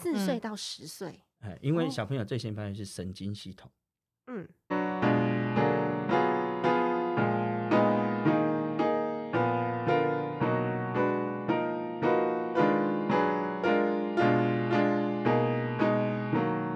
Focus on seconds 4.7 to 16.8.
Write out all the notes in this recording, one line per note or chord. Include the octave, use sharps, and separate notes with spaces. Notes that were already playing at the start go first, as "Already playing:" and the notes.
Already playing: F#3 D4 F#4 B4
B2 G#3 D4 F4
D3 F#3 A#3 D4 G#4
F#3 B3 F4 G#4
F3 B3 F4 G#4
A#2 F3 G#3
A#2 G#3 B3 D#4
D#3 A#3 D#4 G#4
A#3 D#4 G#4
A#2 F3 B3
D3 F3 B3 F4 A#4
B2 F#3 A#3 D#4 F#4
G#3 D4 F#4 B4
F3 A#3 D#4 A#4
F3 A#3 D#4 F#4 B4
D#3 G#3 D4 F4 B4
F#3 D4 G#4 B4
G#3 D4 F4 A#4
B2 G#3 D4 F4
G#3 D4 F4
B2 A#3 D#4 G#4
B2 G#3 D#4
D#3 F#3 A#3